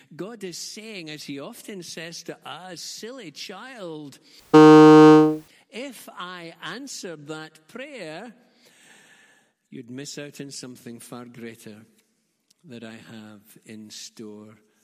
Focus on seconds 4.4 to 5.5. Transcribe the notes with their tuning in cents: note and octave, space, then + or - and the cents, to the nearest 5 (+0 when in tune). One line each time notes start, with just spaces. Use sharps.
D#3 -15